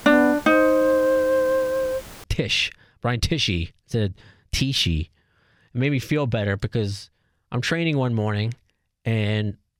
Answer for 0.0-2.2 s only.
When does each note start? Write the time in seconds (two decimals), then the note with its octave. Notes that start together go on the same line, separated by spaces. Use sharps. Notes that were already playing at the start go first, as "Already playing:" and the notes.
0.06 B3 D4
0.46 D#4 C5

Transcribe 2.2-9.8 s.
Tish, Brian Tishy, said Tishy. It made me feel better because I'm training one morning, and